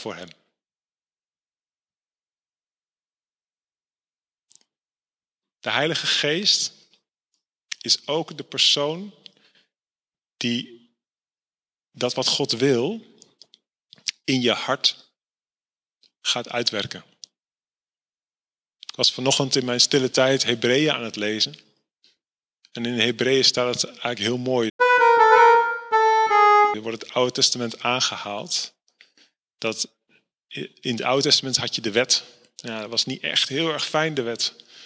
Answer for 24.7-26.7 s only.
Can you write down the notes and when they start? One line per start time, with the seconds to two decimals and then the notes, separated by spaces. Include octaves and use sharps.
24.80 B4
24.99 A#4
25.18 A4
25.31 B4
25.36 A#4
25.92 A4
26.30 G#4